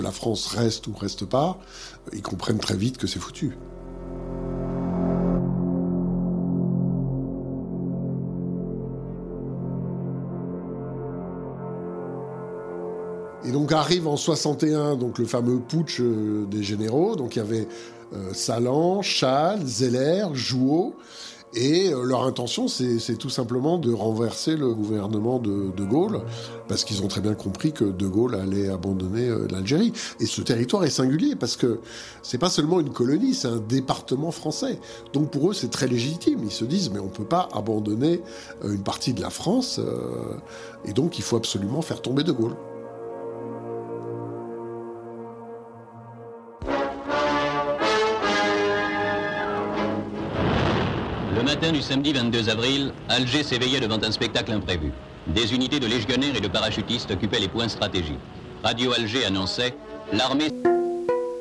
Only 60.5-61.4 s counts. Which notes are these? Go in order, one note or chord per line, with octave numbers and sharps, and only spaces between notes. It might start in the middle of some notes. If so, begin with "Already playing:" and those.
Already playing: B3
F4
B4